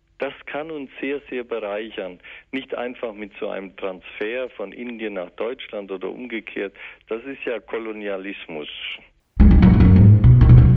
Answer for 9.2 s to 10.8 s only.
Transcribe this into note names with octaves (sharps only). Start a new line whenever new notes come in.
G#3
D#3
F#2
F#2
E2
F#2
G#2
B2
D#3
B2
F#3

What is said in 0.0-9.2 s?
Das kann uns sehr, sehr bereichern. Nicht einfach mit so einem Transfer von Indien nach Deutschland oder umgekehrt. Das ist ja Kolonialismus.